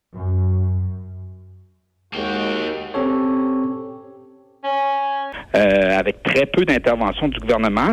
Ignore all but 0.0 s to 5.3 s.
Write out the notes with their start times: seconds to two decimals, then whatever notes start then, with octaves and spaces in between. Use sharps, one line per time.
0.16 F#2
2.14 D#2 G#3 A#3 F#4 G5
2.94 C4 C#4 G4 A4 C#5
4.64 C#4